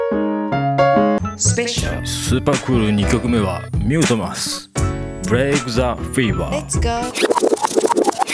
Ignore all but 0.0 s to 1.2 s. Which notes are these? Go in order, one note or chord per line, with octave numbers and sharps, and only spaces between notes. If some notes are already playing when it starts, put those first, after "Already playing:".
Already playing: A#4 C#5
G#3 D#4
C#3 F5
C#5 F5
G#3 D#4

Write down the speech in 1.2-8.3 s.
Special. スーパークール2曲目はミュートマス「Break the Fever」Let's go.